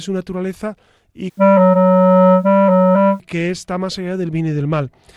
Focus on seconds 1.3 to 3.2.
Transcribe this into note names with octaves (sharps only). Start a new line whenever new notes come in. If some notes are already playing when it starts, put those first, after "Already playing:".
G3
F#3
F#3
G3
F#3
G3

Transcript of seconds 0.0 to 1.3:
su naturaleza y